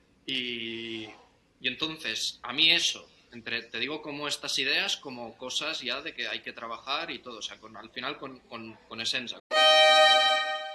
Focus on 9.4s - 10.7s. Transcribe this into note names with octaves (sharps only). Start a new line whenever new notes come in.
D#5 G5